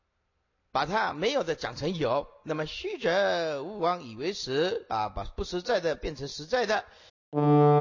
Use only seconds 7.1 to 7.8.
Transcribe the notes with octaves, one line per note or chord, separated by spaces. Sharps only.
D3